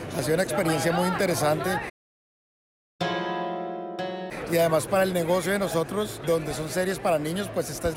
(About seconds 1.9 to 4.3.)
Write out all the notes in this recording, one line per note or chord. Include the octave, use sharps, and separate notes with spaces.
F3 F#3 G#3 A3 E4 F4
F#3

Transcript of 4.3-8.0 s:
y además para el negocio de nosotros, donde son series para niños, pues esta es